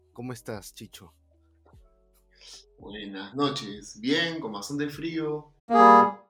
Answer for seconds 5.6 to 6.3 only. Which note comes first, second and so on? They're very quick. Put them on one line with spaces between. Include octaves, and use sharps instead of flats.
A#3 G#4 G3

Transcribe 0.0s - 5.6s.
¿Cómo estás, Chicho? Buenas noches. Bien, con bastante frío.